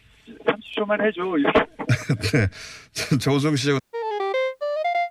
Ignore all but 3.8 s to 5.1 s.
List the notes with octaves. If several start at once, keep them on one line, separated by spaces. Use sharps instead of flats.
A#4
A4
G#4
G4
C5
D5
D#5
F5
F5